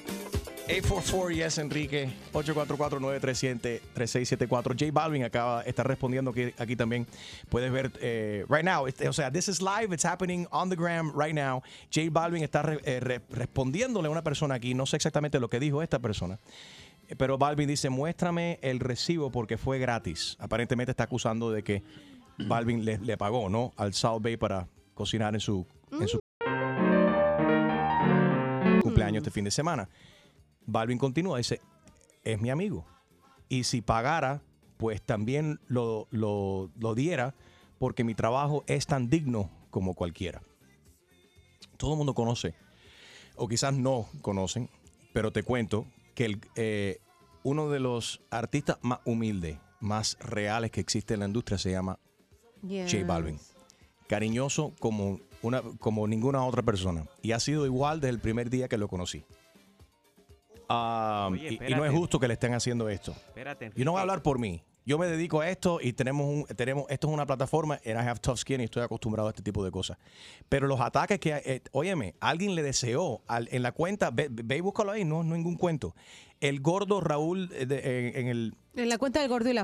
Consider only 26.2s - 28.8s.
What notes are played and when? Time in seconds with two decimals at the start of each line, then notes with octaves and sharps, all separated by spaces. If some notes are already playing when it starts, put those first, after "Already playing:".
26.41 A#4
26.46 C3 C5
26.61 C5
26.77 F#3 A3 D#4
26.85 C5
26.92 D5
27.07 D#2 D5
27.38 D#3 A3 D#4
27.49 A#4
27.69 D#2 G5
27.90 A#5
28.00 D3 F#3 A#3 D4
28.10 C5
28.31 C3
28.61 F#3 A3